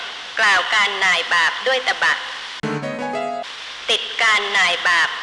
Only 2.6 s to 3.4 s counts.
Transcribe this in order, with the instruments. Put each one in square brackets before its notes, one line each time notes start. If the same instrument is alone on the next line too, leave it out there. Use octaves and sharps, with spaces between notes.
[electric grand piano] D3 D#3 G#3 A3
B3 C#5 D#5
B3 C#5 G#5
G#4 E5 F5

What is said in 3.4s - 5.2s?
ติดการนายบาป